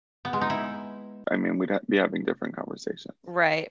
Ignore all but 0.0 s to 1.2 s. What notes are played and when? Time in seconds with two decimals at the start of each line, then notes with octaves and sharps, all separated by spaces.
0.25 B3
0.33 G#3
0.41 D#4
0.50 E4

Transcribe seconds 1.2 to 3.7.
I mean, we'd ha- be having different conversations. Right.